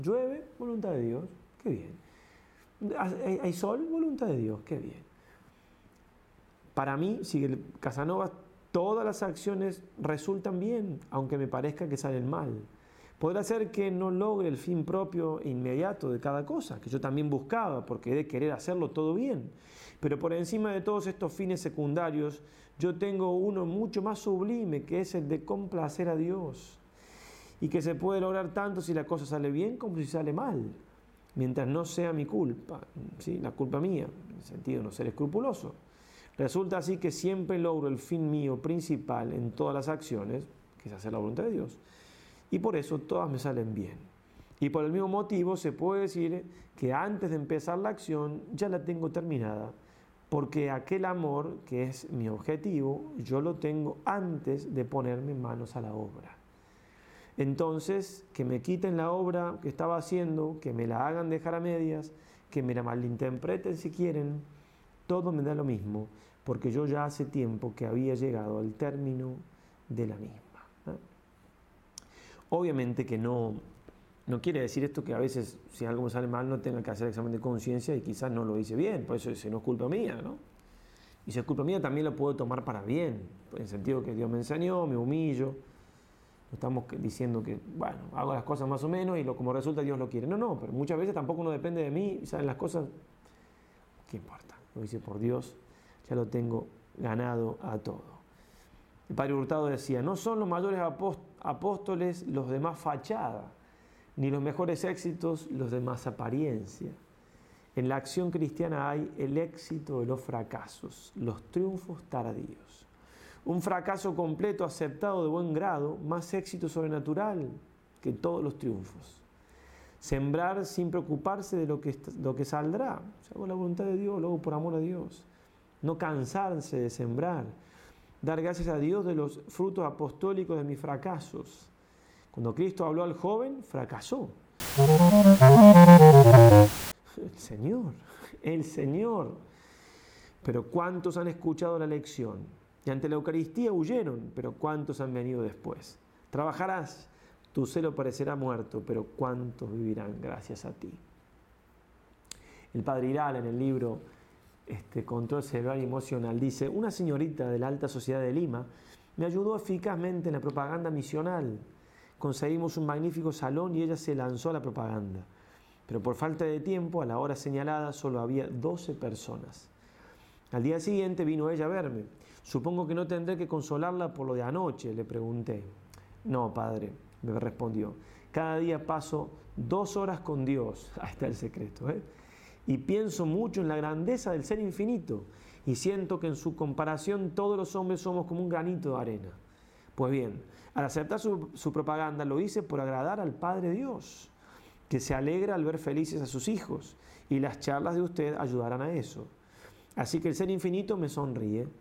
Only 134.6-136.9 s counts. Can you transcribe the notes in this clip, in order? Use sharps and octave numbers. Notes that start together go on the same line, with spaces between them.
C#3
D#3
F3
G#3
G3
C3
C#3
A#3
G#3
F3
F3
D#3
C#3
A#2
C3
A#2
G#2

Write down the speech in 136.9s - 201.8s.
El Señor, el Señor. Pero ¿cuántos han escuchado la lección? Y ante la Eucaristía huyeron, pero ¿cuántos han venido después? Trabajarás, tu celo parecerá muerto, pero ¿cuántos vivirán gracias a ti? El padre Iral en el libro este, Control Cerebral y Emocional dice, una señorita de la alta sociedad de Lima me ayudó eficazmente en la propaganda misional. Conseguimos un magnífico salón y ella se lanzó a la propaganda. Pero por falta de tiempo, a la hora señalada, solo había 12 personas. Al día siguiente vino ella a verme. Supongo que no tendré que consolarla por lo de anoche, le pregunté. No, padre, me respondió. Cada día paso dos horas con Dios. Ahí está el secreto. ¿eh? Y pienso mucho en la grandeza del ser infinito. Y siento que en su comparación todos los hombres somos como un granito de arena. Pues bien, al aceptar su, propaganda lo hice por agradar al Padre Dios, que se alegra al ver felices a sus hijos. Y las charlas de usted ayudarán a eso. Así que el ser infinito me sonríe.